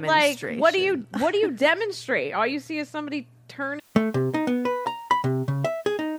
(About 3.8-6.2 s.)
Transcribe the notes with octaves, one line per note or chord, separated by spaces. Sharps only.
A3
C3
D#4
B3
B4
A#5
B5
C3
C#3
E5
G#4
D#4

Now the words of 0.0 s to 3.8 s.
like, what do you what do you demonstrate? All you see is somebody turn